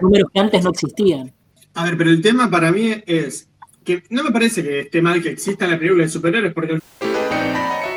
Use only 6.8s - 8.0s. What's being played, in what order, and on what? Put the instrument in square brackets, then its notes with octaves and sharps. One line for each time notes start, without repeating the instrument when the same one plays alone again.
[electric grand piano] A3 C#4 E4 G4 C5
G#4 B4 D#5 G5 A5 B5
A#1 C4 D#4 D5 G5 C#7
D5 A5 B5 A#6
C#5 D#5 F#5 A#5
F#4 E5 C#7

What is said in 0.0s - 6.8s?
Números que antes no existían. A ver, pero el tema para mí es que no me parece que esté mal que existan las películas de superhéroes, porque al